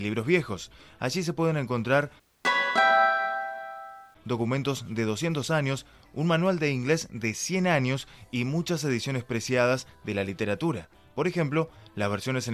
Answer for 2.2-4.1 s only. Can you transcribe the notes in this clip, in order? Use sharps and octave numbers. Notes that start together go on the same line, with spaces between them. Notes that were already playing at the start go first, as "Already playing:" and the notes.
B4 C#5 B5
E5 G5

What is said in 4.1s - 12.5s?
documentos de 200 años, un manual de inglés de 100 años y muchas ediciones preciadas de la literatura. Por ejemplo, las versiones en